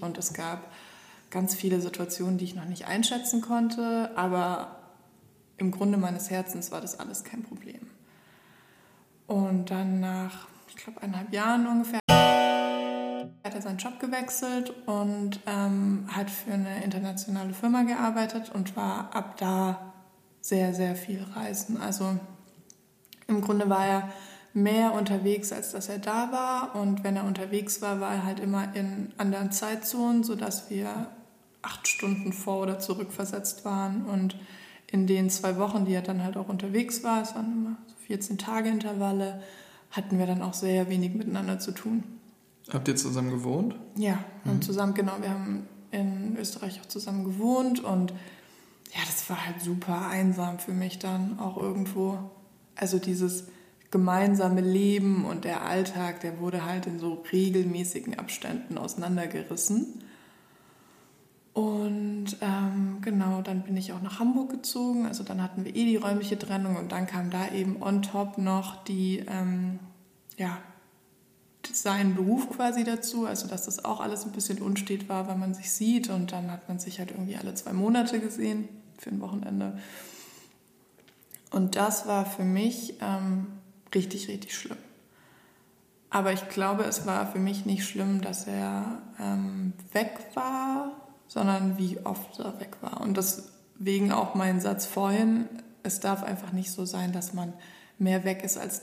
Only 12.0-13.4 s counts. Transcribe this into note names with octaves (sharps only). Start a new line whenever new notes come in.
B3 D4 F#4 C#5 D#5 F#5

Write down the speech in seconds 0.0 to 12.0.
und es gab ganz viele Situationen, die ich noch nicht einschätzen konnte, aber im Grunde meines Herzens war das alles kein Problem. Und dann nach, glaube, eineinhalb Jahren ungefähr